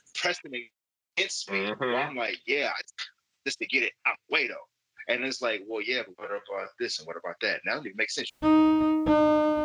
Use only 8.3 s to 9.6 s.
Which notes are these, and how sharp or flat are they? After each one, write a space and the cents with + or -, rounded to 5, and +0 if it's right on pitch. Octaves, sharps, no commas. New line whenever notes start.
D#4 +5
D#4 -40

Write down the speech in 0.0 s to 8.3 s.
pressing against me. Mhm. I'm like, yeah, just to get it out the way though. And it's like, well, yeah, but what about this and what about that? Now it makes sense.